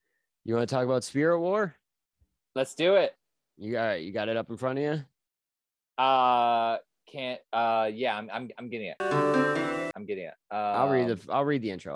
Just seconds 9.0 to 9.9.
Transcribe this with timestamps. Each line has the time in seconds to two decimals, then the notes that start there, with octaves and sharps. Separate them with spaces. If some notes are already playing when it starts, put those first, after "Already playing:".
Already playing: G3 F#4
9.11 D3
9.34 C4
9.55 E3